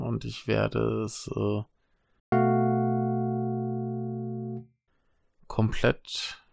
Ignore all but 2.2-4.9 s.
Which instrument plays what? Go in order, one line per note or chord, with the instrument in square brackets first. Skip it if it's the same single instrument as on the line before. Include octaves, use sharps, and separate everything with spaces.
[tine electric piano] B2 A3 F#4 F5 F#5